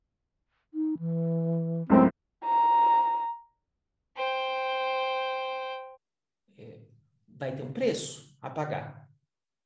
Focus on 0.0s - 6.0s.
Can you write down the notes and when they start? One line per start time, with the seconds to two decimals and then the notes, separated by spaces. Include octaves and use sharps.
0.74 D#4
0.99 E3
1.90 C#2 F#2 A2 C4
2.45 A#5
4.17 C5 G5